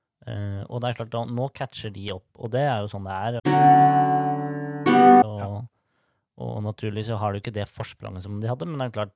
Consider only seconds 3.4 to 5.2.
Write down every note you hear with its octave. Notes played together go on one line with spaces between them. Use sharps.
D3 F#3 C#4 F#4
G3 B3 F#4